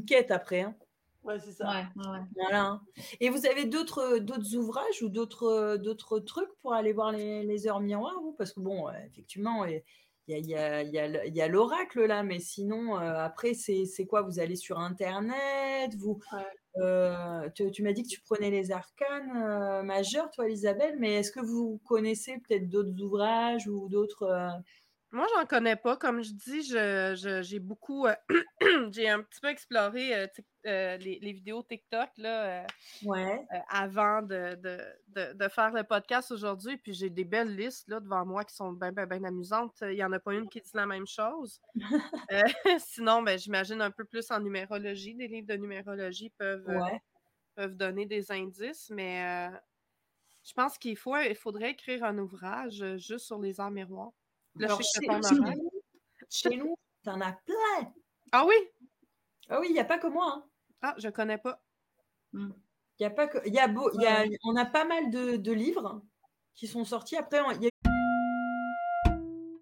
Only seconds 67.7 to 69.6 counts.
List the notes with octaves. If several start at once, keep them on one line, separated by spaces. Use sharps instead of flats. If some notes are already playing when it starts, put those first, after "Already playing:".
B3 F5
E4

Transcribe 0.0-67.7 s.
quête après. Hein. Ouais, c'est ça. Voilà. Hein. Et vous avez d'autres ouvrages ou d'autres trucs pour aller voir les, les heures miroirs, vous? Parce que, bon, effectivement, il y a, y a, y a l'oracle là, mais sinon, après, c'est quoi? Vous allez sur Internet vous, euh, tu, m'as dit que tu prenais les arcanes euh, majeurs, toi, Isabelle, mais est-ce que vous connaissez peut-être d'autres ouvrages ou d'autres. Moi, j'en connais pas. Comme je dis, j'ai beaucoup. Euh, j'ai un petit peu exploré euh, euh, les, vidéos TikTok là, avant de, faire le podcast aujourd'hui. Puis j'ai des belles listes là, devant moi qui sont bien, bien, bien amusantes. Il n'y en a pas une qui dit la même chose. sinon, ben, j'imagine un peu plus en numérologie. Des livres de numérologie peuvent, peuvent donner des indices, mais je pense qu'il faut, il faudrait écrire un ouvrage juste sur les arts miroirs chez, nous, tu en as plein. Ah oui? Ah oui, il n'y a pas que moi. Hein. Ah, je ne connais pas. Il y a pas que, y a beau, y a, on a pas mal de, livres qui sont sortis. Après, il y a